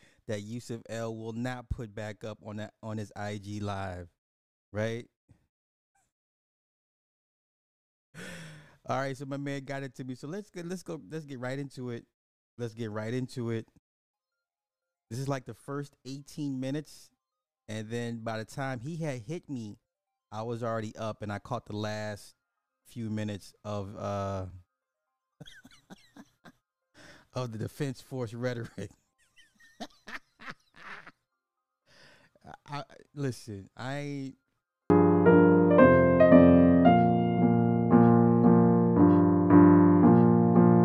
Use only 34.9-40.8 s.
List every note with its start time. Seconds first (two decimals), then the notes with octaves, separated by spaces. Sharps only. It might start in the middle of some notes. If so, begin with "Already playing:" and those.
Already playing: G2 F3 G#4
35.26 G2 F3 A#4
35.70 D5
35.78 F2 C3 F3 C5
36.20 D#5
36.32 F2 C3 F3 D5
36.85 A#2 F3 F5
37.38 A#2 F3
37.91 A#2 F3
38.44 A#2 F3
38.96 G2 F3
39.50 G2 F3
40.03 A#2 F3
40.55 A#2 F3